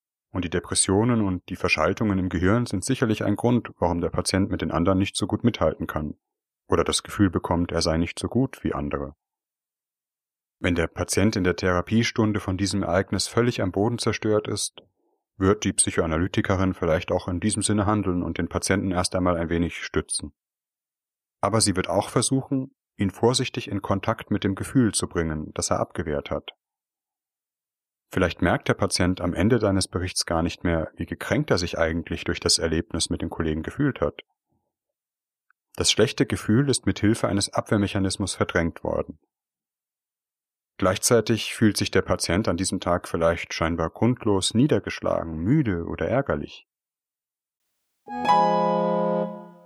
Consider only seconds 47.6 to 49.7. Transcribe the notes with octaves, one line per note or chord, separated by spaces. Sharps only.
E2 B3 G#5
F3 G#3 G#5 B5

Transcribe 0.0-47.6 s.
und die Depressionen und die Verschaltungen im Gehirn sind sicherlich ein Grund, warum der Patient mit den anderen nicht so gut mithalten kann oder das Gefühl bekommt, er sei nicht so gut wie andere. Wenn der Patient in der Therapiestunde von diesem Ereignis völlig am Boden zerstört ist, wird die Psychoanalytikerin vielleicht auch in diesem Sinne handeln und den Patienten erst einmal ein wenig stützen. Aber sie wird auch versuchen, ihn vorsichtig in Kontakt mit dem Gefühl zu bringen, das er abgewehrt hat. Vielleicht merkt der Patient am Ende deines Berichts gar nicht mehr, wie gekränkt er sich eigentlich durch das Erlebnis mit den Kollegen gefühlt hat. Das schlechte Gefühl ist mit Hilfe eines Abwehrmechanismus verdrängt worden. Gleichzeitig fühlt sich der Patient an diesem Tag vielleicht scheinbar grundlos niedergeschlagen, müde oder ärgerlich.